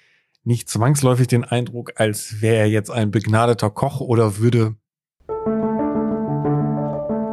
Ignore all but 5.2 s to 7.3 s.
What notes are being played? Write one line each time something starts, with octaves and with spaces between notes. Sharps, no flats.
A4
A3
A3
D4
A3
A3
D3
D3
A3
D5
D5
A3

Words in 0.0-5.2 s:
nicht zwangsläufig den Eindruck, als wäre er jetzt ein begnadeter Koch oder würde